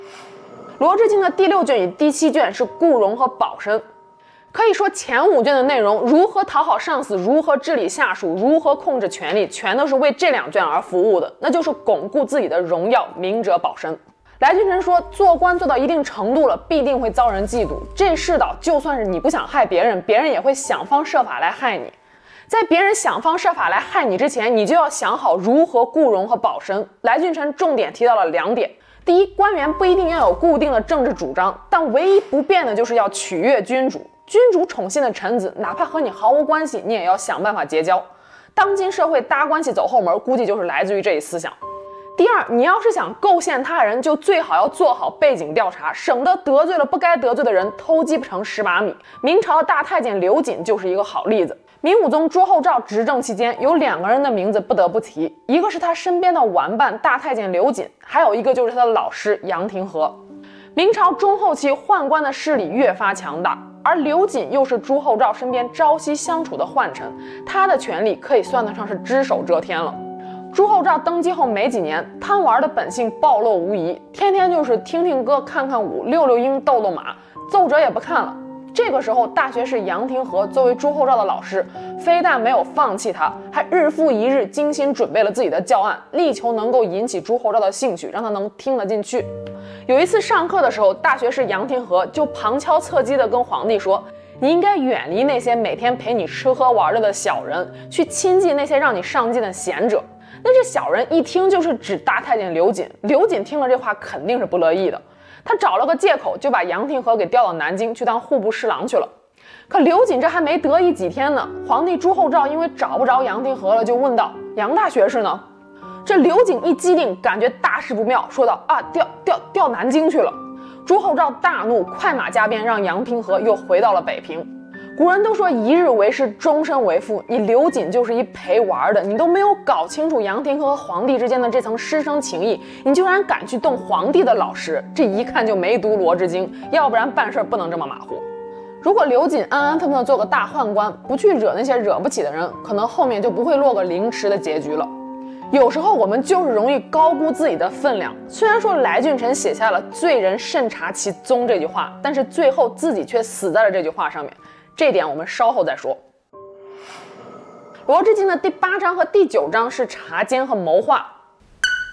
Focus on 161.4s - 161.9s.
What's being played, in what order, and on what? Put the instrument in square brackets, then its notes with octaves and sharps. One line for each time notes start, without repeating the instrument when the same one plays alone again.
[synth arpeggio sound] F#6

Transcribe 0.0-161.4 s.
罗织经的第六卷与第七卷是顾荣和保身，可以说前五卷的内容，如何讨好上司，如何治理下属，如何控制权力，全都是为这两卷而服务的，那就是巩固自己的荣耀，明哲保身。来俊臣说，做官做到一定程度了，必定会遭人嫉妒。这世道，就算是你不想害别人，别人也会想方设法来害你。在别人想方设法来害你之前，你就要想好如何顾荣和保身。来俊臣重点提到了两点：第一，官员不一定要有固定的政治主张，但唯一不变的就是要取悦君主。君主宠信的臣子，哪怕和你毫无关系，你也要想办法结交。当今社会搭关系走后门，估计就是来自于这一思想。第二，你要是想构陷他人，就最好要做好背景调查，省得得罪了不该得罪的人，偷鸡不成蚀把米。明朝的大太监刘瑾就是一个好例子。明武宗朱厚照执政期间，有两个人的名字不得不提，一个是他身边的玩伴大太监刘瑾，还有一个就是他的老师杨廷和。明朝中后期，宦官的势力越发强大，而刘瑾又是朱厚照身边朝夕相处的宦臣，他的权力可以算得上是只手遮天了。朱厚照登基后没几年，贪玩的本性暴露无遗，天天就是听听歌、看看舞、遛遛鹰、逗逗马，奏折也不看了。这个时候，大学士杨廷和作为朱厚照的老师，非但没有放弃他，还日复一日精心准备了自己的教案，力求能够引起朱厚照的兴趣，让他能听得进去。有一次上课的时候，大学士杨廷和就旁敲侧击地跟皇帝说：“你应该远离那些每天陪你吃喝玩乐的小人，去亲近那些让你上进的贤者。”那这小人一听就是指大太监刘瑾。刘瑾听了这话，肯定是不乐意的。他找了个借口，就把杨廷和给调到南京去当户部侍郎去了。可刘瑾这还没得意几天呢，皇帝朱厚照因为找不着杨廷和了，就问道：“杨大学士呢？”这刘瑾一机灵，感觉大事不妙，说道：“啊，调调调南京去了。”朱厚照大怒，快马加鞭，让杨廷和又回到了北平。古人都说一日为师，终身为父。你刘瑾就是一陪玩的，你都没有搞清楚杨廷和皇帝之间的这层师生情谊，你居然敢去动皇帝的老师，这一看就没读《罗织经》，要不然办事不能这么马虎。如果刘瑾安安分分做个大宦官，不去惹那些惹不起的人，可能后面就不会落个凌迟的结局了。有时候我们就是容易高估自己的分量。虽然说来俊臣写下了“罪人慎察其宗”这句话，但是最后自己却死在了这句话上面。这点我们稍后再说。罗织经的第八章和第九章是察奸和谋划。